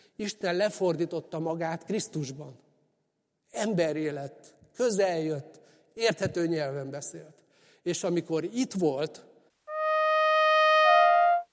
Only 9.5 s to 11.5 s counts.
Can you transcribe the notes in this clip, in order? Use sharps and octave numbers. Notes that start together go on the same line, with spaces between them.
D#5
F5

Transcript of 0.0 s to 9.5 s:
Isten lefordította magát Krisztusban. Ember élet, közel jött, érthető nyelven beszélt. És amikor itt volt,